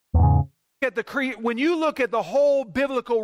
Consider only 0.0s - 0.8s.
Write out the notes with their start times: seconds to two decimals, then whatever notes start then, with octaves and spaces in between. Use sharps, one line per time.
0.14 E2
0.19 G#2
0.23 C#3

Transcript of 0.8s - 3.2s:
at the cre- when you look at the whole biblical